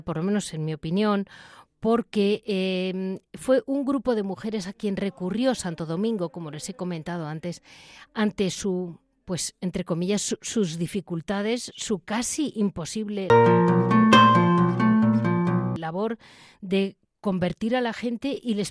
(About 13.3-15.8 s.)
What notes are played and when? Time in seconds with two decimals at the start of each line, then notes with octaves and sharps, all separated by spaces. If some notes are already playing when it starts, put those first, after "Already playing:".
Already playing: A#2 A#4
13.46 F3
13.68 B1
13.91 A3
14.12 A#2 C5
14.35 F3
14.58 B1
14.80 A3
15.02 A#2
15.24 F3
15.47 B1